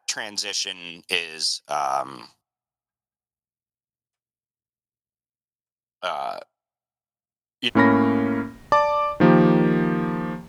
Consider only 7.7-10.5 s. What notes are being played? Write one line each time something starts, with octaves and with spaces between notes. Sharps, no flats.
A2 A#3 C#4 A#4 B5 A#6
D5 A5 D6
D#3 F3 A#3 G4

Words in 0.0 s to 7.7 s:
transition is um uh you